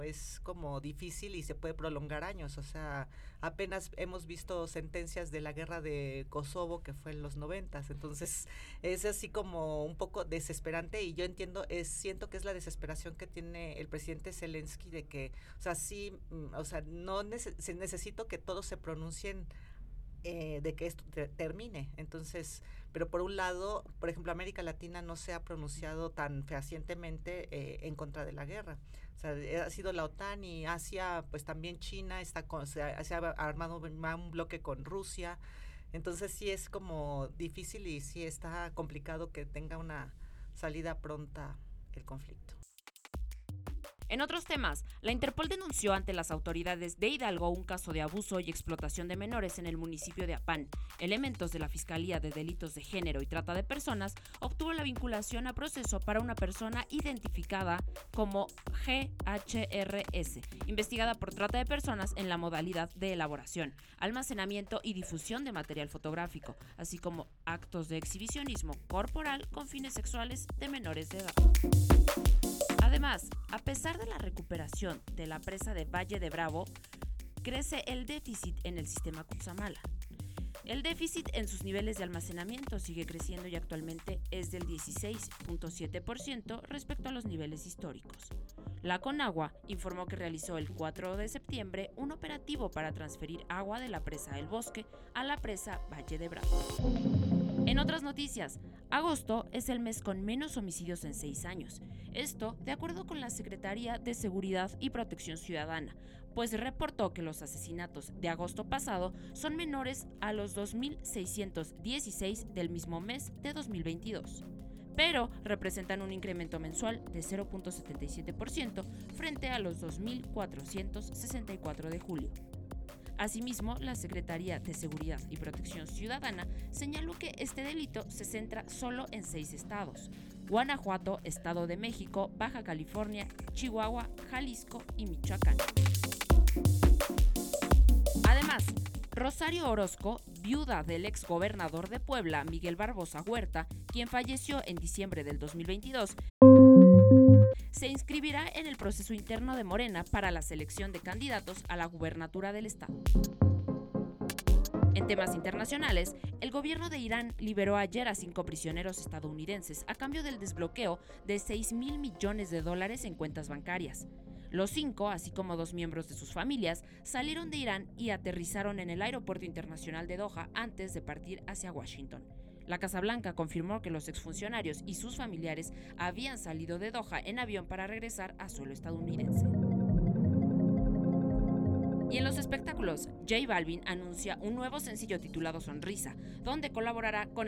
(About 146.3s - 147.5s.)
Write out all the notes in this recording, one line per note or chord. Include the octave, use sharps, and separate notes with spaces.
G#2 C4 C5
C4
F#3
G#2
C4
G#2